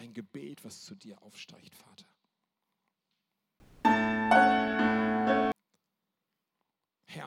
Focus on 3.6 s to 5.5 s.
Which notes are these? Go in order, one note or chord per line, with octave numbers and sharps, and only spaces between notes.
A2 A5
A3 C#4 F#5
A2
A3 C#4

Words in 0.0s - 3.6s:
ein Gebet, was zu dir aufsteigt, Vater.